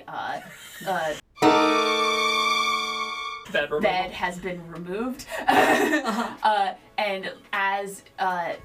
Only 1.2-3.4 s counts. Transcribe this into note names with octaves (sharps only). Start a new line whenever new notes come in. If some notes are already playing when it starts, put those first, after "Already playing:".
A3 D#4 A4 A#4 F#5 C#6 D6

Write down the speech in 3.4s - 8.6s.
Bed bed has been removed. uh, and as uh,